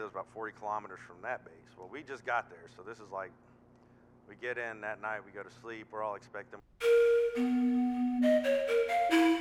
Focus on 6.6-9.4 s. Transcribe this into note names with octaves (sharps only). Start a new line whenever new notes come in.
A#4
B3
D#5
C#5
A#4
F5
E4